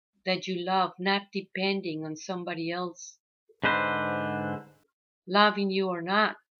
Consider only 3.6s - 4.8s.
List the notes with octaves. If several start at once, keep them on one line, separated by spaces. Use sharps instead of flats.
G#2 D3 B4 C5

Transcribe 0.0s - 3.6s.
that you love, not depending on somebody else